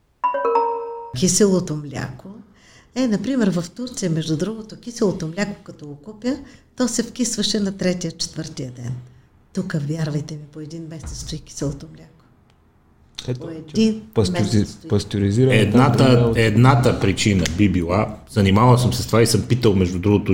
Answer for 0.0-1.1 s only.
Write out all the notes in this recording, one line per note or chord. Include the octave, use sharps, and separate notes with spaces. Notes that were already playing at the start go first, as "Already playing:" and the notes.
B5
C#5
A#4
A#5